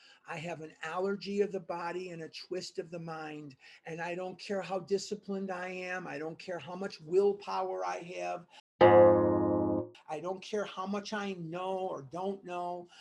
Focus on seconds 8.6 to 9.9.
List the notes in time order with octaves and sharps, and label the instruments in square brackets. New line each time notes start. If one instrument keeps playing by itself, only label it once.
[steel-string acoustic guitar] F2 G#2